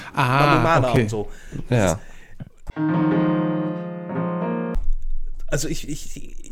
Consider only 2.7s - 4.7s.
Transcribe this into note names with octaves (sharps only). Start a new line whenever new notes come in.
D#3
F3
D#3 F#3
F3 G#3
F#3
F3 G#3
F#3 A#3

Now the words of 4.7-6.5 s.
Also ich, ich,